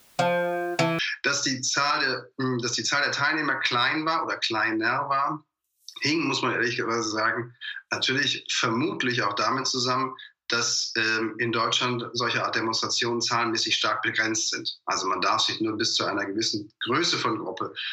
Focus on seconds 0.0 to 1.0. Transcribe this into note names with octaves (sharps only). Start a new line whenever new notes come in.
F3
E3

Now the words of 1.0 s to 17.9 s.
dass die Zahl der, hm, dass die Zahl der Teilnehmer klein war oder kleiner war, hing, muss man ehrlicherweise sagen, natürlich vermutlich auch damit zusammen, dass ähm, in Deutschland solche Art Demonstrationen zahlenmäßig stark begrenzt sind. Also man darf sich nur bis zu einer gewissen Größe von Gruppe